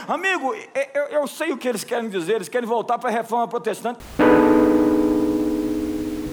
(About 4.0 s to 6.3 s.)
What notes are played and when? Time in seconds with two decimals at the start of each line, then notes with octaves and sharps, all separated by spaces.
4.19 B3 D4 D#4 G#4 A4 B4